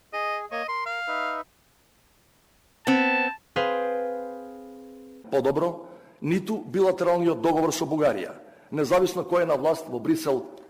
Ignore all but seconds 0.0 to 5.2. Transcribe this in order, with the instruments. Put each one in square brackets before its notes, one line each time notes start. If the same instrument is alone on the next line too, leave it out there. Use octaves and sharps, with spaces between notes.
[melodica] G#4 [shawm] D#5
[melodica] A#3 C#5 C#6 [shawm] D#5
[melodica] A#4 [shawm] C6
[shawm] F5
[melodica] D#4 B4 E5
[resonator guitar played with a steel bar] B3 C4 [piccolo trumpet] A5
[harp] C4 G#4 B4 C5 F5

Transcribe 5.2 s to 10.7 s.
подобро, ниту билатералниот договор со Бугарија, независно кој е на власт во Брисел